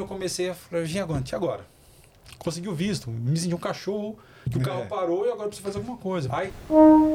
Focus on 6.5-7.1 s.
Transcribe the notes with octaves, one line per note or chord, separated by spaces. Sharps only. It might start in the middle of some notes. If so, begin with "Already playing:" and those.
D#4